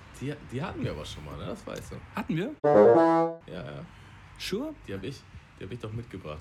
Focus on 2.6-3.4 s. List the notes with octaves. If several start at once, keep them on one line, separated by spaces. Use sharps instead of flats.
D3
G#2
A#2
E3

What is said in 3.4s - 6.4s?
Ja, ja. Sure? Die habe ich, die hab ich doch mitgebracht.